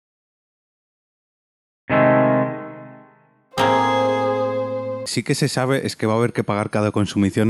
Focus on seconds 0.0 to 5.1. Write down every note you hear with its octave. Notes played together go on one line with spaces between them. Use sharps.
C3 D#3 G#3 A3
A2 A#3 C4 G#4 C5